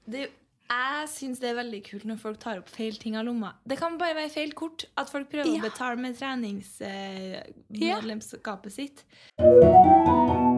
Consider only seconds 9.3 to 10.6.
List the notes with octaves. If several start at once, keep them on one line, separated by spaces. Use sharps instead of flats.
A#2 D#5
B4
F#3 E5
F#5
E4 G5
A5
B3 B5
A#5
B2 A5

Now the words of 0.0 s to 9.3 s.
Det, jeg syns det er veldig kult når folk tar opp feil ting av lomma. Det kan bare være feil kort. At folk prøver Ja. å betale med treningsmedlemskapet sitt.